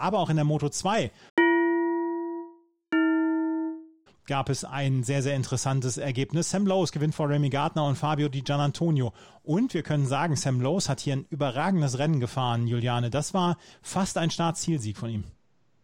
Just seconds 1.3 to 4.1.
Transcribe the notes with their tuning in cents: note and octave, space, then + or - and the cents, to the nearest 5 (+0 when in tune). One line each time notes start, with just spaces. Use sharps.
E4 +45
E4 -45